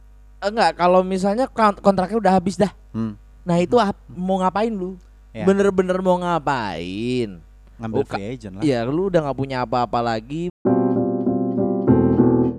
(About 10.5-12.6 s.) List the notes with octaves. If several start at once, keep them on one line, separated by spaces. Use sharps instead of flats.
B2 G3 C4 F4
B2 G3 C4 F4
B2 G3 C4 F4
B2 G3 C4 F4
E1 E2 B2 A3 C4
E1 E2 B2 A3 C4